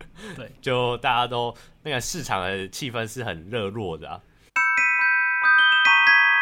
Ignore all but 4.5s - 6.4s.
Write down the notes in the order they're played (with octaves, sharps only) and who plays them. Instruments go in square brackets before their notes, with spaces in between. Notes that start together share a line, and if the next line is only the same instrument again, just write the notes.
[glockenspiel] B5 E6 G6 C#7 E7
B6 D#7
B5 G6
B5 D#6 G6
G7
E7
A#5 C#6 G6 B6 D#7
G#6 B6